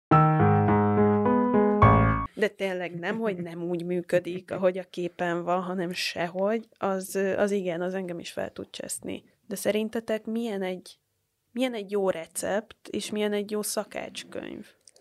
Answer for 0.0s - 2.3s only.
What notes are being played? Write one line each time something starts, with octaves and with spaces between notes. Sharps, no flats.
D#3 E6
G#2
G#2
G#3
B3
G#3
A1 C#6